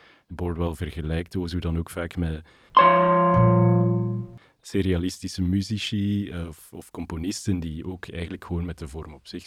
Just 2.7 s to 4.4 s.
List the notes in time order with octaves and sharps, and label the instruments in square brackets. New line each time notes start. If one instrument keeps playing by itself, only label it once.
[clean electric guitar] F3 C#5 C6
[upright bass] A#2 G3